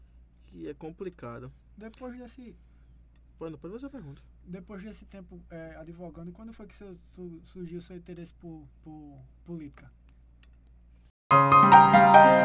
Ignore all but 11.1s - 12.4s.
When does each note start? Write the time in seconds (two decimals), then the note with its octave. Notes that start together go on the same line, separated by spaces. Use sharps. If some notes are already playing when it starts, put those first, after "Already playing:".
11.31 C#3 C6 D#6
11.52 C6 D#6
11.63 G3
11.72 G5 A#5
11.93 G3 F5
12.14 D#5 G5
12.24 C4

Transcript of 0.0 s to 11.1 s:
Que é complicado. Depois desse, Pô, depois você pergunta. depois desse tempo é, advogando, quando foi que seu, su- surgiu o seu interesse por, por política?